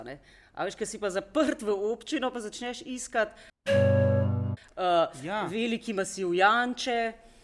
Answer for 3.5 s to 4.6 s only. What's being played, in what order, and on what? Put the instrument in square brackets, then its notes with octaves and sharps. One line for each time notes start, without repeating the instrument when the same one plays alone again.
[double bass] G2 B2 [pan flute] C#5